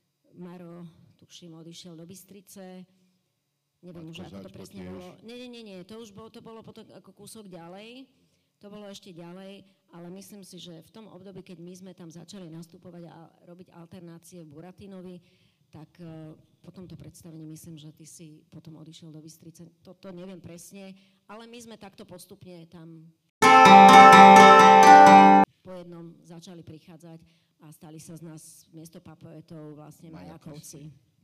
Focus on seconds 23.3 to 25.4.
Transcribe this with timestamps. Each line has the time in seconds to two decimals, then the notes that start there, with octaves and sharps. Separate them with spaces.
23.42 C4 A4
23.65 G3
23.88 C4 A4
24.12 G3
24.36 C4 A4
24.59 G3
24.83 D4 G4
25.06 G3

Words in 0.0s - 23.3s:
Maro, tuším, odišiel do Bystrice, Neviem už, ako to presne bolo. Nie, nie, nie, nie, to už bolo, to bolo potom ako kúsok ďalej, to bolo ešte ďalej, ale myslím si, že v tom období, keď my sme tam začali nastupovať a robiť alternácie Buratinovi, tak uh, po tomto predstavení myslím, že ty si potom odišiel do Bystrice. Toto neviem presne, ale my sme takto postupne tam